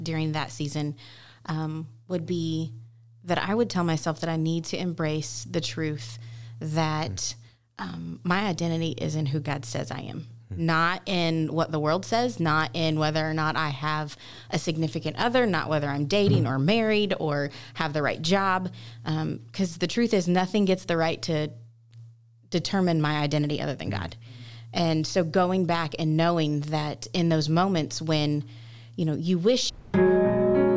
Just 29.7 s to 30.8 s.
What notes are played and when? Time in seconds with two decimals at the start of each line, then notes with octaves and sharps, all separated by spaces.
29.94 F#3 G#3
30.24 B2
30.55 C#4